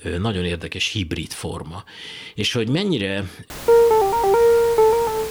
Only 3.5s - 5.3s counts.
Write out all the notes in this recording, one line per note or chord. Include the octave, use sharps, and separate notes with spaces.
A#4
A4
G4
A#4
G4
A#4
A4
A#4
A4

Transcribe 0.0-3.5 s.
nagyon érdekes hibrid forma. És hogy mennyire